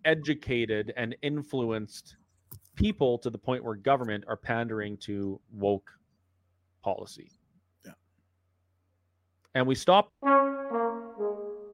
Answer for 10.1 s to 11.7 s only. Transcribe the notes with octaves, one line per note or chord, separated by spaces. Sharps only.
C#4
A#3
G#3